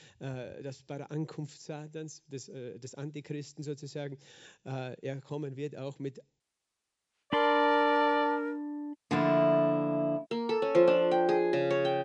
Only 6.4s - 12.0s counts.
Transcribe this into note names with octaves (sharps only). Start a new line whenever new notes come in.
D4 A#4 D5 A5 B5 C6
D3 F3 A3 A#3 D4 E4
A#3
A4
C#4
F3
D4
G5
G#4
C#3
C#5
G5